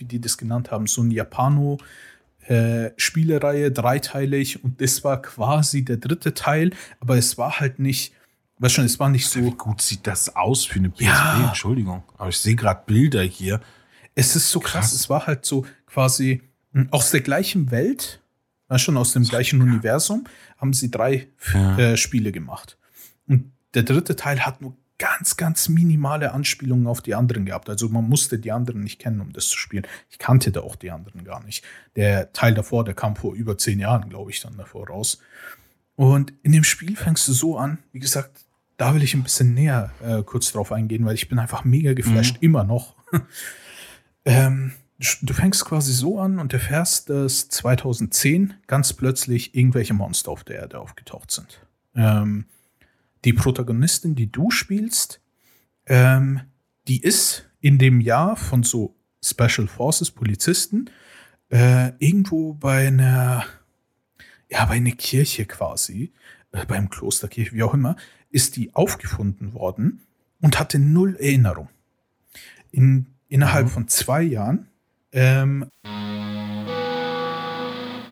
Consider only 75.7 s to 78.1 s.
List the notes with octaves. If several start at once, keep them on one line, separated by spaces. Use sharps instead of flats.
G#2
A2 E3 B3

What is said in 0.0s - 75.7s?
wie die das genannt haben. So ein Japano. Äh, Spielereihe, dreiteilig, und das war quasi der dritte Teil, aber es war halt nicht, weißt schon, es war nicht Wie so, gut sieht das aus für eine PSP? Ja. Entschuldigung. Aber ich sehe gerade Bilder hier. es ist so krass, Krass. es war halt so quasi mh, aus der gleichen Welt, weißt schon, aus dem gleichen Universum, haben sie drei Ja. äh, Spiele gemacht. Und der dritte Teil hat nur ganz, ganz minimale Anspielungen auf die anderen gehabt. Also man musste die anderen nicht kennen, um das zu spielen. Ich kannte da auch die anderen gar nicht. Der Teil davor, der kam vor über zehn Jahren, glaube ich, dann davor raus. Und in dem Spiel fängst du so an, wie gesagt, da will ich ein bisschen näher äh, kurz drauf eingehen, weil ich bin einfach mega geflasht, immer noch. ähm, du fängst quasi so an und erfährst, dass 2010 ganz plötzlich irgendwelche Monster auf der Erde aufgetaucht sind. Ähm, die Protagonistin, die du spielst, ähm, die ist in dem Jahr von so Special Forces Polizisten äh, irgendwo bei einer, ja, bei einer Kirche quasi, äh, beim Klosterkirche, wie auch immer, ist die aufgefunden worden und hatte null Erinnerung. In, innerhalb von zwei Jahren ähm,